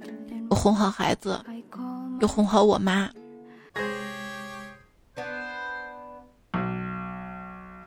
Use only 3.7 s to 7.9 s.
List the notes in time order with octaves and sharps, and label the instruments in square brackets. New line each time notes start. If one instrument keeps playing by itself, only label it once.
[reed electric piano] C3 G#3 [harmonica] G4 C#5 [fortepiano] G#4 C5 [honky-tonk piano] A#6
[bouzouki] B3 D4 B4 [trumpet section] C5
[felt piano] B1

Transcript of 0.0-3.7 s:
我哄好孩子，又哄好我妈。